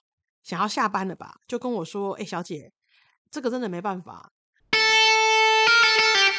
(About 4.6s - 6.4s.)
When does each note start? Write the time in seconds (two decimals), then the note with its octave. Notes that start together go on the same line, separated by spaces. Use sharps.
4.73 A4
5.67 A#4
5.83 A4
5.99 A4
6.15 G4